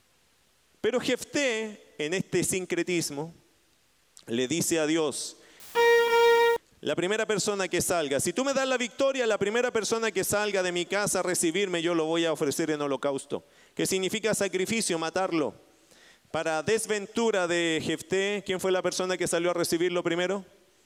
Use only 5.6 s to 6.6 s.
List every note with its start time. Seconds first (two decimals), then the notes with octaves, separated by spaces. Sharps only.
5.76 A#4
6.10 A#4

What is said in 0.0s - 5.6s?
Pero Jefté, en este sincretismo, le dice a Dios,